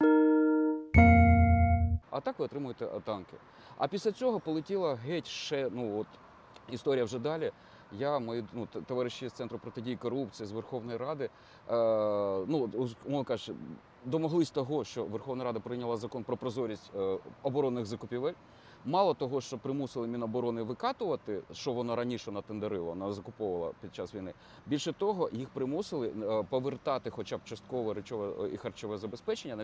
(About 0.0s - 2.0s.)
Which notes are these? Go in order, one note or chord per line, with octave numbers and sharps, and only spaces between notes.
D#4 A#4
D#1 F2 A#3 F5 C#7